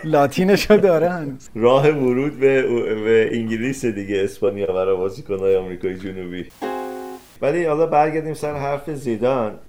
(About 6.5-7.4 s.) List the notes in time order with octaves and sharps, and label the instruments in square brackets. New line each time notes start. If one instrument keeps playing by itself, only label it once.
[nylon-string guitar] C4 F#4 G#4 C5 F5 G#5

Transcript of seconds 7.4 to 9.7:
ولی حالا برگردیم سر حرف زیدان.